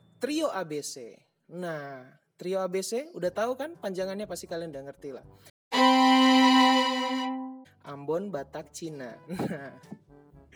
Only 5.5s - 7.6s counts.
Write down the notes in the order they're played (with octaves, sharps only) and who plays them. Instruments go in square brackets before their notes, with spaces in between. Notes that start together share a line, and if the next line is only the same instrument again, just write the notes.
[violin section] C4 B5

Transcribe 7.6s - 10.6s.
Ambon, Batak, Cina. Nah.